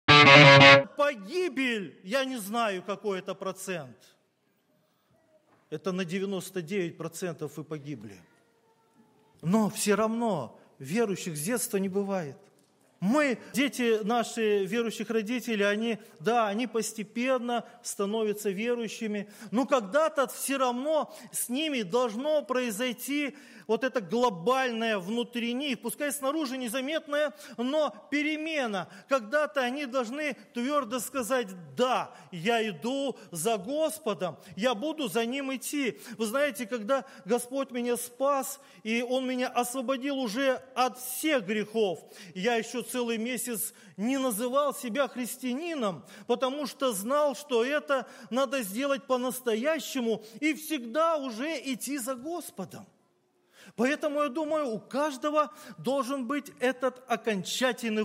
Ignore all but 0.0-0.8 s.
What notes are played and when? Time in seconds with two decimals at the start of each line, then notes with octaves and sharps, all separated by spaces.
0.09 D3
0.26 C#3
0.35 D3
0.44 C#3
0.60 C#3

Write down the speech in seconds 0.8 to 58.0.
погибель, я не знаю, какой это процент. Это на 99% вы погибли. Но все равно верующих с детства не бывает. Мы, дети наши верующих родителей, они, да, они постепенно становятся верующими, но когда-то все равно с ними должно произойти вот это глобальное внутри них, пускай снаружи незаметная, но перемена. Когда-то они должны твердо сказать, да, я иду за Господом, я буду за Ним идти. Вы знаете, когда Господь меня спас, и Он меня освободил уже от всех грехов, я еще целый месяц не называл себя христианином, потому что знал, что это надо сделать по-настоящему и всегда уже идти за Господом. Поэтому я думаю, у каждого должен быть этот окончательный